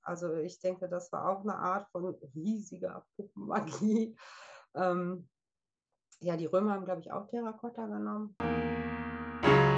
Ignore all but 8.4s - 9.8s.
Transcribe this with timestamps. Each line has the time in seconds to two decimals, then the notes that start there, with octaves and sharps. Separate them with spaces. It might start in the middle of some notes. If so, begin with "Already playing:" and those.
Already playing: E2 D#3 A#3 D#4
9.43 C#2 C#3 F#3 C#4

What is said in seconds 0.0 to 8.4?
Also ich denke, das war auch eine Art von riesiger Puppenmagie. Ähm, ja, die Römer haben, glaube ich, auch Terrakotta genommen.